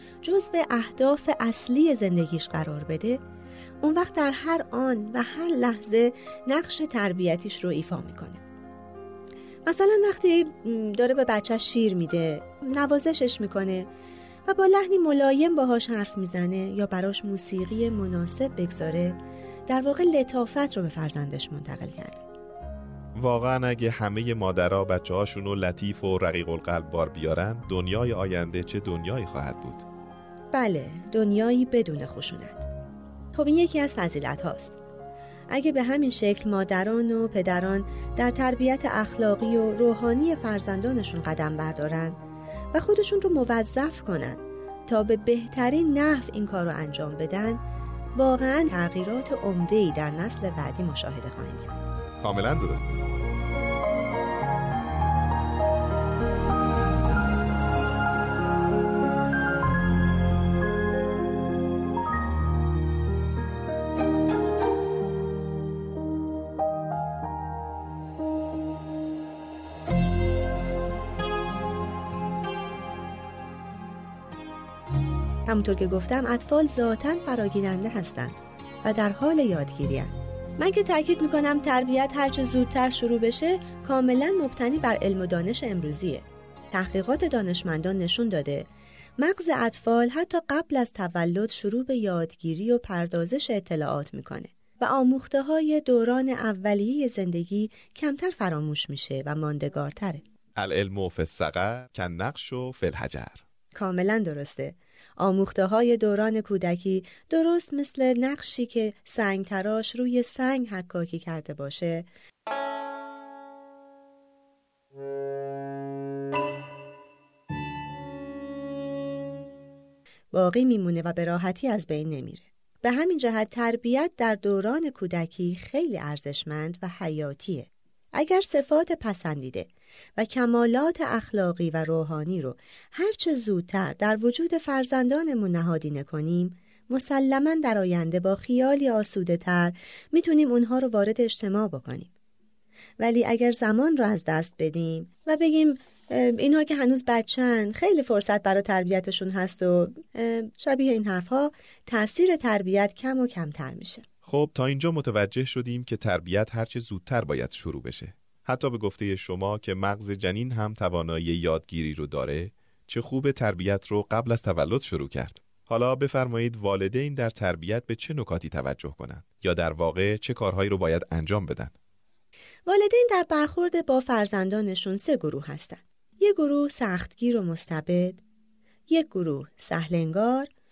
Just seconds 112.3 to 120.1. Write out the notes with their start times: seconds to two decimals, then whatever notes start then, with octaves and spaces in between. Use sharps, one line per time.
112.47 A3 C#4
114.93 C#3
116.32 D4 B5 E7
117.50 D2 A5 B5
117.93 C#4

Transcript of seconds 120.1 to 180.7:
باقی میمونه و به راحتی از بین نمیره. به همین جهت تربیت در دوران کودکی خیلی ارزشمند و حیاتیه. اگر صفات پسندیده و کمالات اخلاقی و روحانی رو هرچه زودتر در وجود فرزندانمون نهادینه کنیم مسلما در آینده با خیالی آسوده تر می‌تونیم اونها رو وارد اجتماع بکنیم. ولی اگر زمان رو از دست بدیم و بگیم اینها که هنوز بچن خیلی فرصت برای تربیتشون هست و شبیه این حرفها تاثیر تربیت کم و کمتر میشه. خب تا اینجا متوجه شدیم که تربیت هرچه زودتر باید شروع بشه. حتی به گفته شما که مغز جنین هم توانایی یادگیری رو داره چه خوب تربیت رو قبل از تولد شروع کرد. حالا بفرمایید والدین در تربیت به چه نکاتی توجه کنند؟ یا در واقع چه کارهایی رو باید انجام بدن؟ والدین در برخورد با فرزندانشون سه گروه هستند. یک گروه سختگیر و مستبد یک گروه سهلنگار